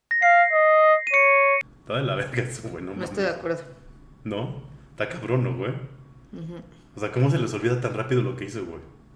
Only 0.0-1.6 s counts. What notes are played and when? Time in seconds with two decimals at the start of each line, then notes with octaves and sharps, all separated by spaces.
0.11 A#6
0.22 F5 C7
0.53 D#5
1.07 D#7
1.13 C#5 C#7